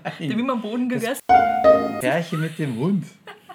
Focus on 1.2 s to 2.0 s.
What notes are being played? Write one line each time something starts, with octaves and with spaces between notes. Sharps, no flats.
F#5
F5
D#5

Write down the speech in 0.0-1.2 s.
Die haben immer am Boden Das gegessen.